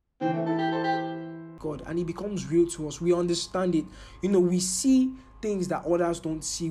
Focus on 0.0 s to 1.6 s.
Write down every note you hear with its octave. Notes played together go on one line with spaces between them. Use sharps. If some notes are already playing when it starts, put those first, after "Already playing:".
E3 C4
A3
E4 A4
G4
A4 C5
G4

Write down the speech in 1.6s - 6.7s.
God, and it becomes real to us. We understand it. You know, we see things that others don't see.